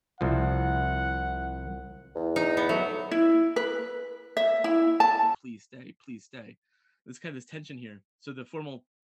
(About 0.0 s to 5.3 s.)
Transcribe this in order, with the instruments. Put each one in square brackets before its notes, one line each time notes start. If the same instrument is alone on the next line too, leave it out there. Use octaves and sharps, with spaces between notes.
[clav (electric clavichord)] C2 F3 [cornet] F#5
[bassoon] E2
[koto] D#4
B3
[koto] F#3 [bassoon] A3
[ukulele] E4
B4
E5
E4
A5